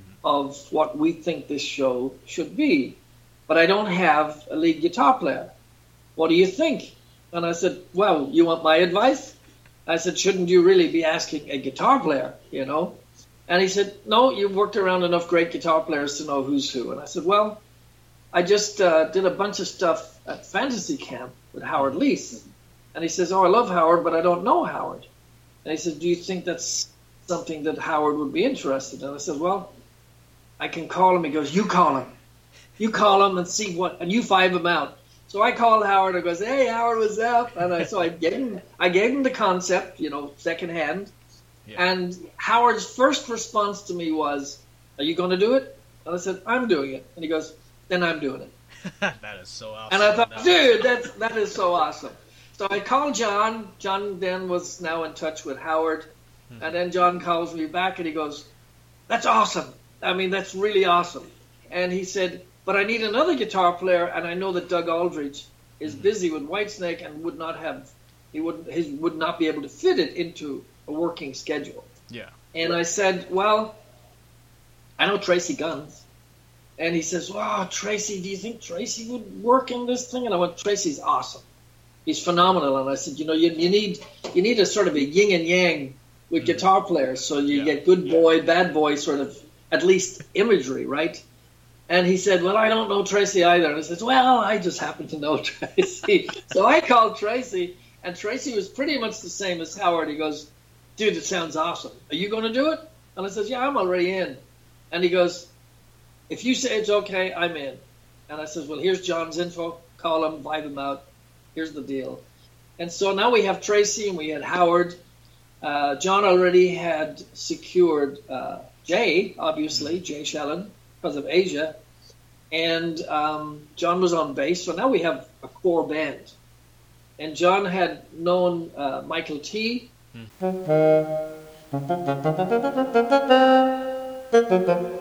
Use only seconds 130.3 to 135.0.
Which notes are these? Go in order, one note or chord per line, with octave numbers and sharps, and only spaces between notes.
F#3
D#3
C#3
F3
C#3
D#3
F#3
A#3
C#4
C4
A#3
C#4
C4
A#3
F#3
F3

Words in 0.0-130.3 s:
of what we think this show should be. But I don't have a lead guitar player. What do you think? And I said, Well, you want my advice? I said, Shouldn't you really be asking a guitar player, you know? And he said, No, you've worked around enough great guitar players to know who's who. And I said, Well, I just uh, did a bunch of stuff at Fantasy Camp with Howard Leese. And he says, Oh, I love Howard, but I don't know Howard. And he says, Do you think that's something that Howard would be interested in? And I said, Well, I can call him. He goes, You call him. You call him and see what, and you five him out. So I called Howard. And I goes, Hey, Howard, what's up? And I, so I gave him, I gave him the concept, you know, secondhand. Yeah. And Howard's first response to me was, Are you going to do it? And I said, I'm doing it. And he goes, Then I'm doing it. that is so awesome. And I thought, That- dude, that's, that is so awesome. So I called John. John then was now in touch with Howard. Hmm. And then John calls me back and he goes, That's awesome. I mean, that's really awesome. And he said, But I need another guitar player. And I know that Doug Aldrich is hmm. busy with Whitesnake and would not have, he would, he would not be able to fit it into a working schedule. Yeah. And I said, Well, I know Tracii Guns. And he says, Wow, Tracy, do you think Tracy would work in this thing? And I went, Tracy's awesome. He's phenomenal. And I said, You know, you, you need you need a sort of a yin and yang with guitar players so you Mm-hmm. Yeah. get good boy, bad boy sort of at least imagery, right? And he said, Well, I don't know Tracy either. And I said, Well, I just happen to know Tracy. so I called Tracy, and Tracy was pretty much the same as Howard. He goes, Dude, it sounds awesome. Are you going to do it? And I said, Yeah, I'm already in. And he goes, If you say it's okay, I'm in. And I said, Well, here's John's info. Call him, vibe him out. Here's the deal. And so now we have Tracy and we had Howard. Uh, John already had secured uh, Jay, obviously, Jay Schellen, because of Asia. And um, John was on bass. So now we have a core band. And John had known uh, Michael T.